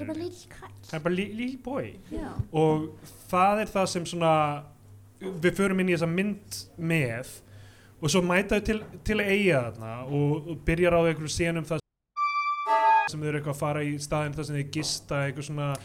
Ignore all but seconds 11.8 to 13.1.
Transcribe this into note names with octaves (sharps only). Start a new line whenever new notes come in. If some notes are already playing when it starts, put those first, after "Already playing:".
D6
G#4 E5 A5
G#5 D#6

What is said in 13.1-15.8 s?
sem þau eru eitthvað að fara í staðin það sem þau gista eitthvað svona,